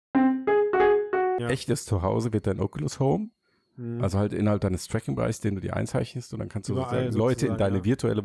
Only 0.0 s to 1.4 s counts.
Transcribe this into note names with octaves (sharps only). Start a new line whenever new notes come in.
C4
G#4
F#4
G#4
F#4